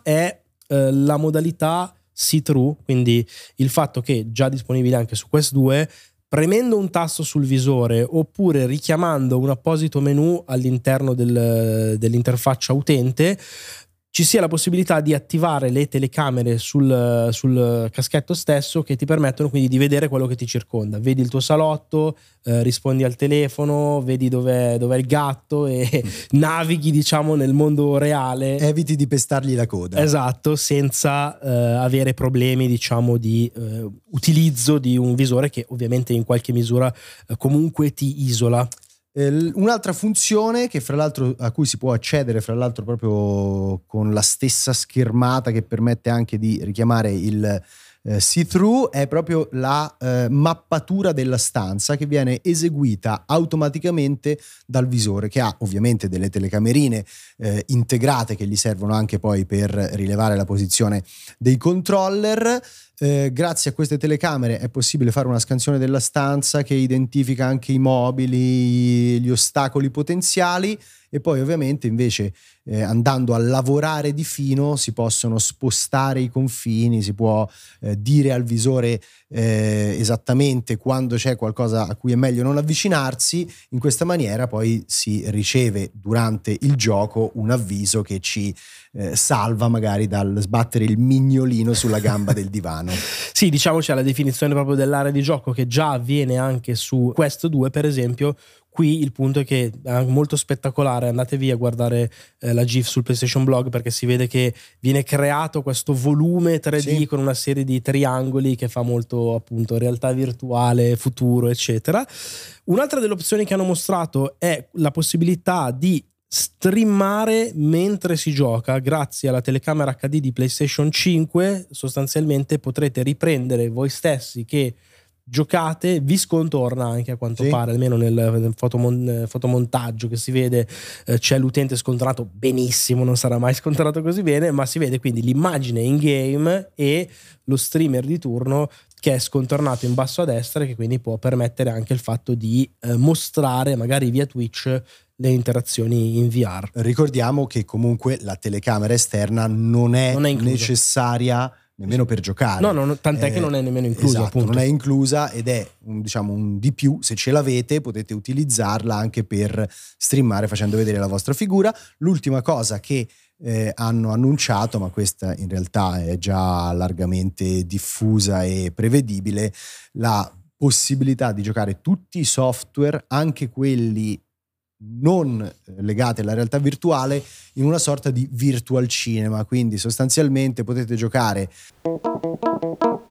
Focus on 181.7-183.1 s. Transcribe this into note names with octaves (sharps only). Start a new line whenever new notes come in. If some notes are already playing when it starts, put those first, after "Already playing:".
E3
A#3 E4
E3
A#3 E4
E3
A#3 E4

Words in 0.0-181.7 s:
è eh, la modalità see-through, quindi il fatto che già disponibile anche su Quest 2 premendo un tasto sul visore oppure richiamando un apposito menu all'interno del, dell'interfaccia utente ci sia la possibilità di attivare le telecamere sul, sul, caschetto stesso che ti permettono quindi di vedere quello che ti circonda. Vedi il tuo salotto, eh, rispondi al telefono, vedi dov'è, dov'è il gatto e navighi diciamo nel mondo reale. Eviti di pestargli la coda. Esatto, senza eh, avere problemi diciamo di eh, utilizzo di un visore che ovviamente in qualche misura eh, comunque ti isola. Eh, un'altra funzione che fra l'altro a cui si può accedere fra l'altro proprio con la stessa schermata che permette anche di richiamare il eh, see-through è proprio la eh, mappatura della stanza che viene eseguita automaticamente dal visore che ha ovviamente delle telecamerine eh, integrate che gli servono anche poi per rilevare la posizione dei controller. Eh, grazie a queste telecamere è possibile fare una scansione della stanza che identifica anche i mobili, gli ostacoli potenziali e poi ovviamente invece eh, andando a lavorare di fino si possono spostare i confini, si può eh, dire al visore eh, esattamente quando c'è qualcosa a cui è meglio non avvicinarsi, in questa maniera poi si riceve durante il gioco un avviso che ci eh, salva magari dal sbattere il mignolino sulla gamba del divano. Sì, diciamo c'è la definizione proprio dell'area di gioco che già avviene anche su Quest 2 per esempio, Qui il punto è che è molto spettacolare, andatevi a guardare eh, la GIF sul PlayStation Blog perché si vede che viene creato questo volume 3D sì. con una serie di triangoli che fa molto appunto realtà virtuale, futuro, eccetera. Un'altra delle opzioni che hanno mostrato è la possibilità di streamare mentre si gioca grazie alla telecamera HD di PlayStation 5 sostanzialmente potrete riprendere voi stessi che giocate vi scontorna anche a quanto sì. pare, almeno nel fotomon- fotomontaggio che si vede eh, c'è l'utente scontrato benissimo, non sarà mai scontrato così bene, ma si vede quindi l'immagine in game e lo streamer di turno che è scontornato in basso a destra e che quindi può permettere anche il fatto di eh, mostrare magari via Twitch le interazioni in VR. Ricordiamo che comunque la telecamera esterna non è, non è necessaria nemmeno per giocare. No, no tant'è eh, che non è nemmeno inclusa. Esatto, appunto. non è inclusa ed è un, diciamo, un di più. Se ce l'avete potete utilizzarla anche per streamare facendo vedere la vostra figura. L'ultima cosa che eh, hanno annunciato, ma questa in realtà è già largamente diffusa e prevedibile, la possibilità di giocare tutti i software, anche quelli non legati alla realtà virtuale in una sorta di virtual cinema, quindi sostanzialmente potete giocare